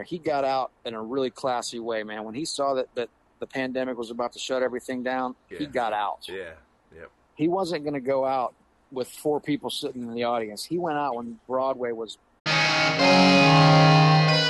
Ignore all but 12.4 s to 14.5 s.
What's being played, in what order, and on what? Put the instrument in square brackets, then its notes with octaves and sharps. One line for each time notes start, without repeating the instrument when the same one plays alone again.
[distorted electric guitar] D#3 C#4
[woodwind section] C#3 C#4 [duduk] F#3 [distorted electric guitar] C5 D#5
[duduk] D#3
[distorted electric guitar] B4